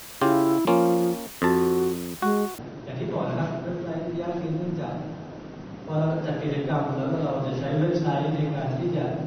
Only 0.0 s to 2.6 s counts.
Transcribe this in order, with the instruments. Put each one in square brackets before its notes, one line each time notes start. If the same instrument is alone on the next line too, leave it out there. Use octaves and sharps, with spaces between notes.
[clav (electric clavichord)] C#3 F4 G4 [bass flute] E4
[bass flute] F3 [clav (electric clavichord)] A#3 C#4 F4
[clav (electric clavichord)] F2 A5 [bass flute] F#4
[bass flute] G#3 [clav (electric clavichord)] F#4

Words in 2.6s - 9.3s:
อย่างที่บอกนะครับเว็บไซต์ที่ยากคือเนื่องจากพอเราจัดกิจกรรมแล้วเราจะใช้เว็บไซต์ในการที่จะ